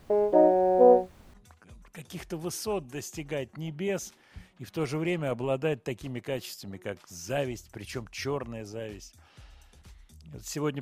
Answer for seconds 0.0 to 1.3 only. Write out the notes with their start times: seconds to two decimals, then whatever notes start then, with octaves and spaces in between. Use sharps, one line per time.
0.10 G#3
0.33 F#3 D#4
0.79 B3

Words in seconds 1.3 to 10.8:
каких-то высот достигать небес и в то же время обладать такими качествами, как зависть, причем черная зависть. Сегодня